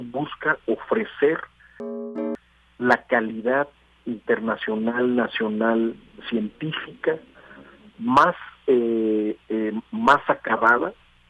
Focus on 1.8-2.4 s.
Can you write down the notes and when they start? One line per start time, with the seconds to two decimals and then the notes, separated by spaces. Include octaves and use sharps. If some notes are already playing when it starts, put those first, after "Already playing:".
Already playing: A#3 G#4 C#5
2.16 A#3 D#4 G#4 C#5